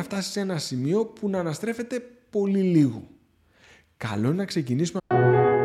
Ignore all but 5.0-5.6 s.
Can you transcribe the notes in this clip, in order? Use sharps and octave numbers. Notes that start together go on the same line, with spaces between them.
B2 G#3 B3 F#4
G#4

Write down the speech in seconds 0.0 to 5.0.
φτάσει σε ένα σημείο που να αναστρέφεται πολύ λίγο. Καλό είναι να ξεκινήσουμε